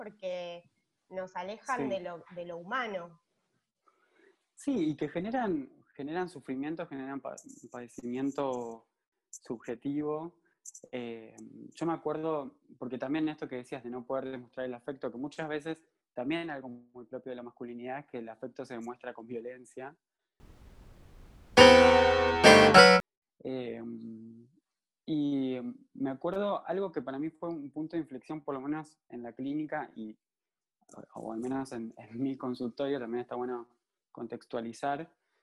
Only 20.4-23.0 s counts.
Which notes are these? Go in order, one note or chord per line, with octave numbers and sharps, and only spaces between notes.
E2 B3 C4 F7
G1 D#3 G3 A3 C5
F#3 B4 E6 F6